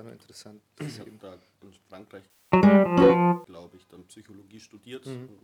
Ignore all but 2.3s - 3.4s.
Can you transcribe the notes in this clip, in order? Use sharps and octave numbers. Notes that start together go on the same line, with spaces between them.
F#3
G3 G#3
F3
C#4 F#4 B4
F3